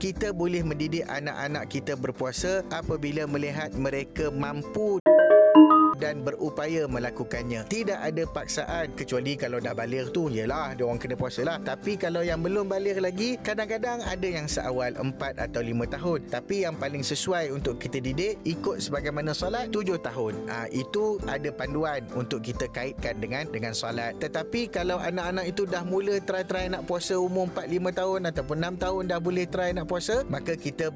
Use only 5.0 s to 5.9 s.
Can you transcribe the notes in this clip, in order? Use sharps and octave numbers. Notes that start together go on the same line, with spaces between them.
F4 D#5
C#5
G#4 D#5
D#4 B5
D#6